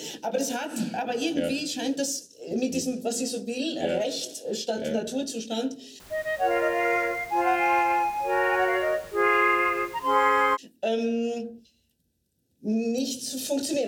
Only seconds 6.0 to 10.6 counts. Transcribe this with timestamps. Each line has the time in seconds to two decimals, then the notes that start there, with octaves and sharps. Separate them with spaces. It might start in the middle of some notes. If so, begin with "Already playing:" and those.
6.08 D#5
6.24 D#5
6.38 F4 A#4 C#5 F#5
6.49 F5
6.60 D#5
6.71 F5
7.29 F4 C5 G#5
7.45 F#5
7.59 G#5
8.20 F#4 A#4 C#5
8.50 G#5
8.57 F#5
8.66 F5
8.81 D#5
9.11 F4 G#4 C5
9.93 A#5
10.03 C#4 G#4 C5 C6